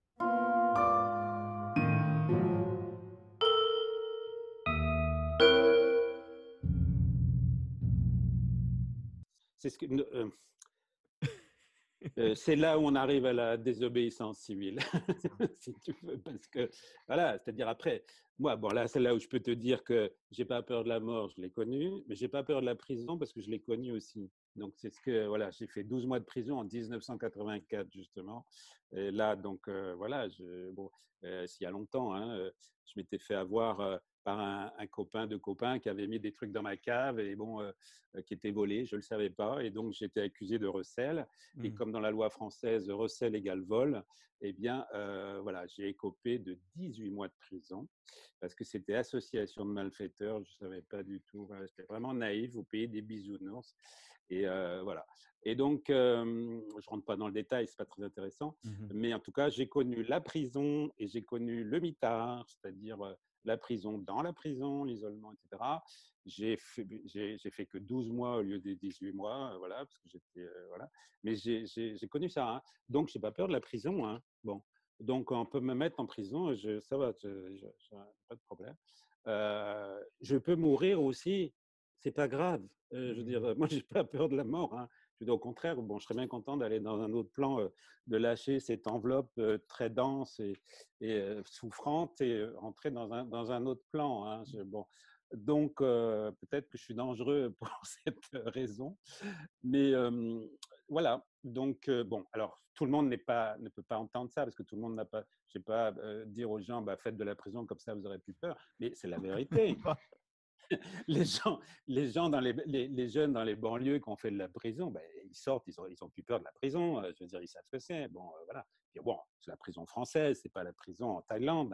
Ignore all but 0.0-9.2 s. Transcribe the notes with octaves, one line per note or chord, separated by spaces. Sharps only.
A#3 B3 F4
G#2 D5 D6
A2 D#3 D#7
G#2 F3 F#3
A4 A#4 G7
D#2 E5 D#6
C4 E4 A#4 C#5 F#6 D7
E1 B1 F2 C#3
B1 F2 A2